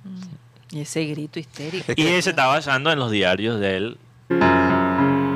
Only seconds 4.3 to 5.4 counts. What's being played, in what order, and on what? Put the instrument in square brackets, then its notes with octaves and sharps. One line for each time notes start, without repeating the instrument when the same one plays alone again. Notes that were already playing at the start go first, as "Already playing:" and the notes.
Already playing: [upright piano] C#3 F3
F#2
F#2
C#3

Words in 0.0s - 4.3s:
Y ese grito histérico. Es Y que- se está basando en los diarios de él,